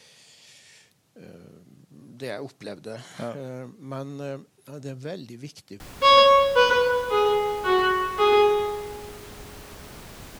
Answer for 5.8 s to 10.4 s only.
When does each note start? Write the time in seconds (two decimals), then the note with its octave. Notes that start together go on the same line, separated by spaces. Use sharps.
6.03 C#5
6.56 B4
7.11 G#4
7.65 F#4
8.19 G#4